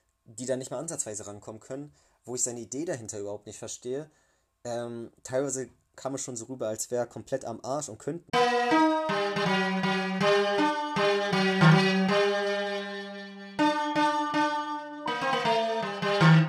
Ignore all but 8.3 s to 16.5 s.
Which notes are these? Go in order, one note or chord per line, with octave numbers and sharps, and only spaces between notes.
A#3
D#4
G3
G3
F#3
F#3
G3
D4
G3
F#3
D#3
F#3
G3
D4
D4
D4
A#3
C4
A#3
A3
G3
G3
D#3